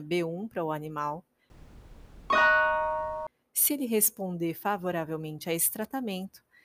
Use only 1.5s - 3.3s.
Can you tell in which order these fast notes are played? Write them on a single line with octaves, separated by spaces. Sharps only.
C#6 D#5 F#6 A#5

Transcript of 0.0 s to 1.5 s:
B1 para o animal,